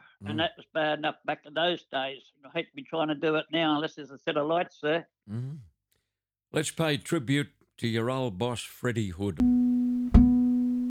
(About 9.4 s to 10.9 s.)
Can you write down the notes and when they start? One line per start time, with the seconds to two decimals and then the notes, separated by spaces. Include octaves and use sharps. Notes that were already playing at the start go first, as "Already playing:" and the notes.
Already playing: B3
10.14 B3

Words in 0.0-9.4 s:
Mm. and that was bad enough back in those days. I hate to be trying to do it now unless there's a set of lights there. Mm. Let's pay tribute to your old boss, Freddie Hood.